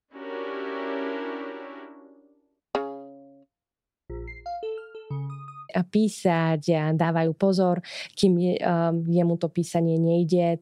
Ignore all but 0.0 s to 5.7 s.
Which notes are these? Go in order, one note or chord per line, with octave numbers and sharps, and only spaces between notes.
C#4 D4 E4 F#4 G4 A#4
C#3
A#1
C7
F5
A4
F6
A4
C#3
D#6
D#6